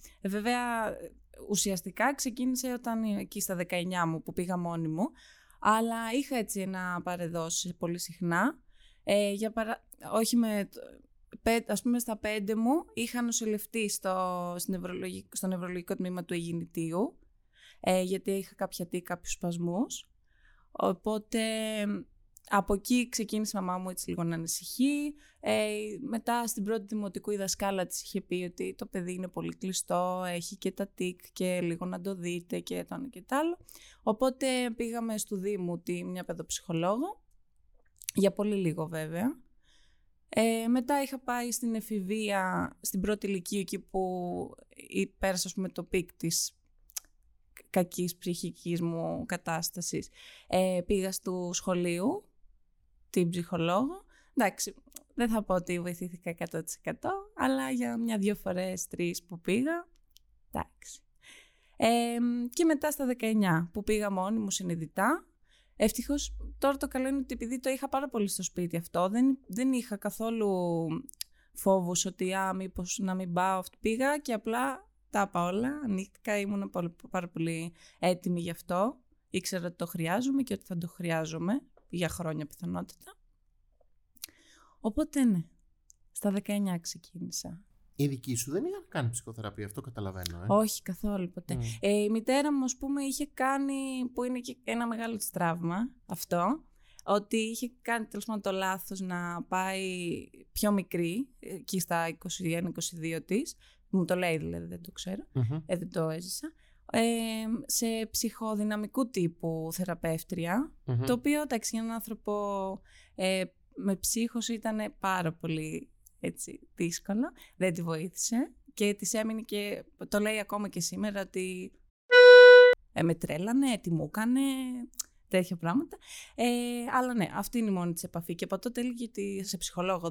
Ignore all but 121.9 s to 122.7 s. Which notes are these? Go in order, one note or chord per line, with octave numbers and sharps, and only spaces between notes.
B4